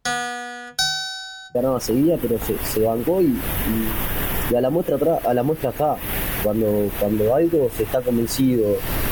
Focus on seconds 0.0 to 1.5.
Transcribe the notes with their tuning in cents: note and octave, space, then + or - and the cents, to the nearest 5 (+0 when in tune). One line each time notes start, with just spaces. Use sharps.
B3 -30
F#5 +45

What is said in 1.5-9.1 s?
ganaba seguía, pero se, se bancó y, y- a la muestra atrás, a la muestra está, cuando, cuando algo se está convencido